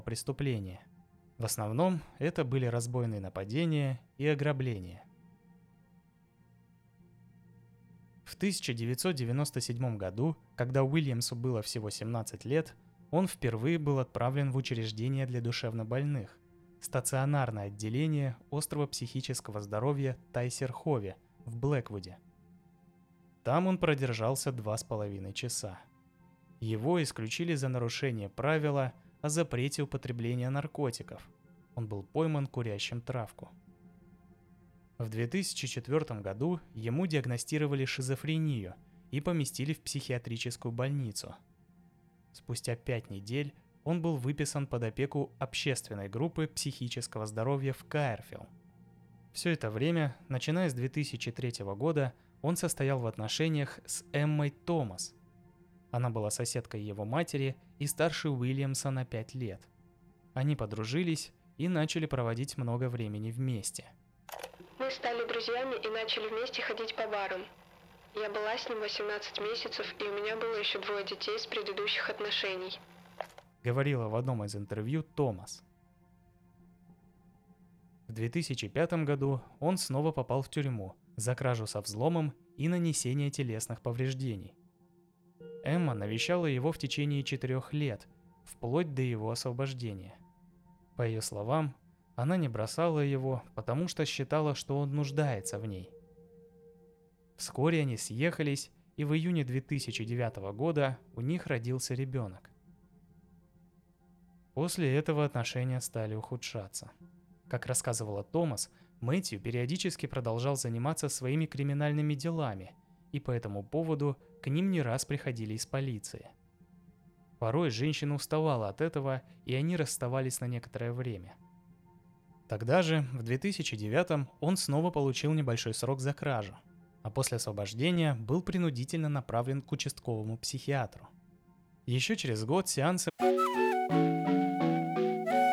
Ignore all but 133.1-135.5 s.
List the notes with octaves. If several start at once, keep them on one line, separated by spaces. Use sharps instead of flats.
B3 F#4 C#5 F#5
E6
B5
B3 F#4 A4 A5
F#5
E3 C#4 E4 A4 F#5
F#3 C#4 A4
E3 B3 E4 B4
A3 F#4 B4
E5
B3 A4 C#5 F#5